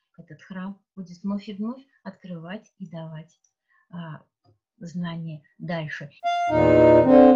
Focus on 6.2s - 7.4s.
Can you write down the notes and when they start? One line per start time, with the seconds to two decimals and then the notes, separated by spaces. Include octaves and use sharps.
6.25 F5
6.50 E2 A#2 D#4
7.05 D3 C4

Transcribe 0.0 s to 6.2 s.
Этот храм будет вновь и вновь открывать и давать а, знания дальше.